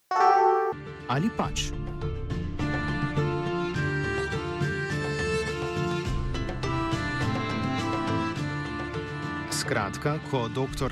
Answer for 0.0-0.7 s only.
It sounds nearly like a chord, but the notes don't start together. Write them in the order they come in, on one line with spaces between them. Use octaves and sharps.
F#4 A4 G4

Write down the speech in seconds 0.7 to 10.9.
Ali pač? Skratka, ko dr.